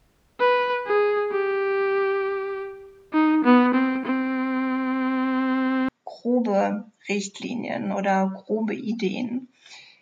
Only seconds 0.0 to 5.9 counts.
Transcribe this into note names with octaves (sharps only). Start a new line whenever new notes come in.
B4
G#4
G4
D#4
B3
C4
C4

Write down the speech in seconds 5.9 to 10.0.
grobe Richtlinien oder grobe Ideen.